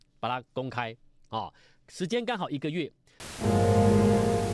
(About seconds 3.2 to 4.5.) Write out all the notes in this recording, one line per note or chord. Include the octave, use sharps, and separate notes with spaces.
G1 A2 F3 F#3 G#3 A#3